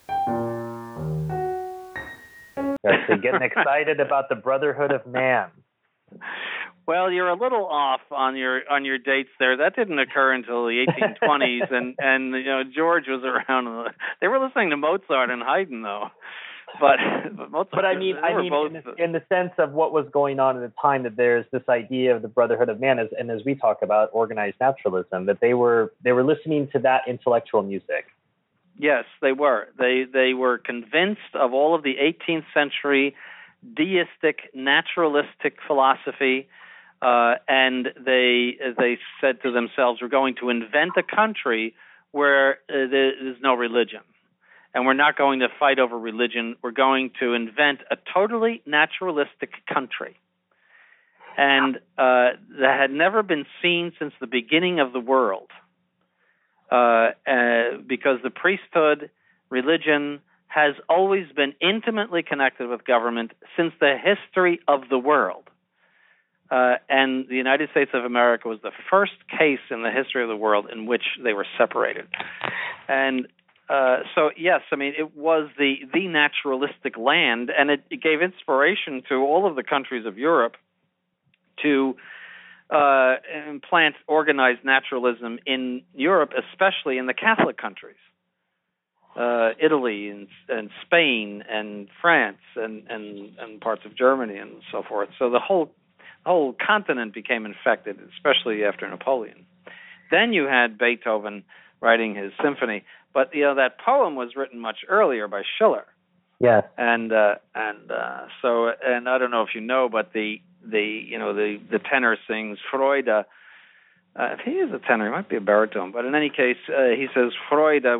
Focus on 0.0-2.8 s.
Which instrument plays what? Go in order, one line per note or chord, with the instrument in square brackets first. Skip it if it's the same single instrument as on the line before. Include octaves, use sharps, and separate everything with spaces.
[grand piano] G5
A#2
D#2
F#4
A#6
C#4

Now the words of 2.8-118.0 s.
right? So getting excited about the brotherhood of man. Well, you're a little off on your on your dates there. That didn't occur until the 1820s, and and you know George was around. They were listening to Mozart and Haydn, though. But but, Mozart, but I mean, I mean, both, in, the, in the sense of what was going on at the time, that there's this idea of the brotherhood of man, as, and as we talk about organized naturalism, that they were they were listening to that intellectual music. Yes, they were. They they were convinced of all of the 18th century deistic naturalistic philosophy uh, and they they said to themselves, "We're going to invent a country where uh, there is no religion, and we're not going to fight over religion. We're going to invent a totally naturalistic country." And uh, that had never been seen since the beginning of the world, uh, uh, because the priesthood, religion, has always been intimately connected with government since the history of the world. Uh, and the United States of America was the first case in the history of the world in which they were separated. And uh, so, yes, I mean, it was the the naturalistic land, and it, it gave inspiration to all of the countries of Europe to uh, implant organized naturalism in Europe, especially in the Catholic countries. Uh, Italy and, and Spain and France and, and, and parts of Germany and so forth. So the whole whole continent became infected, especially after Napoleon. Then you had Beethoven writing his symphony, but you know that poem was written much earlier by Schiller. Yes. And uh, and uh, so and I don't know if you know, but the the you know the the tenor sings Freude. Uh, he is a tenor, he might be a baritone, but in any case, uh, he says Freude,